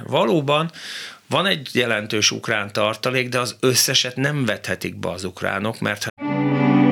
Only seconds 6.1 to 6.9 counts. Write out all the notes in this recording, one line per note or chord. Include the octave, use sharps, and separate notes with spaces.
C#3 G3 B3 D4
D4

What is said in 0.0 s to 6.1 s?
Valóban van egy jelentős ukrán tartalék, de az összeset nem vethetik be az ukránok, mert ha